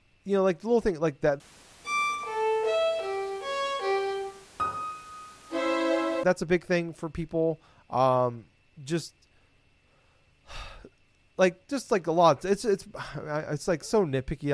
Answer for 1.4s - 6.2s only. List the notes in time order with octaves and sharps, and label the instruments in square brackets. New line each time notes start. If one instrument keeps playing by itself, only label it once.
[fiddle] D6
A4
E5
G4
C#5
G4
[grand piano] D#6
[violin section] C#4 C5 E5 [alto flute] E4